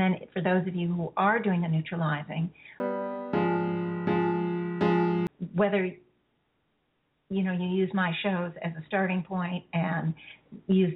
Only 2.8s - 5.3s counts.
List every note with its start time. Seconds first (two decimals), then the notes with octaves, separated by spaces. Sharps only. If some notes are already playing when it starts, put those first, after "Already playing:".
Already playing: G3 B3
3.33 F3 G#3
4.07 F3 G#3
4.81 F3 G#3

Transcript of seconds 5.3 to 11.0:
whether you know you use my shows as a starting point and use